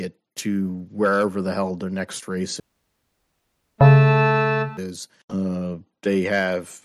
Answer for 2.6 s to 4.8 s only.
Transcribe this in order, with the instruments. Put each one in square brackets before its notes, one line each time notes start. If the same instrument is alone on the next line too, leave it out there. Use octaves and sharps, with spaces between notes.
[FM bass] C#3 [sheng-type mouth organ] A3 A5 E6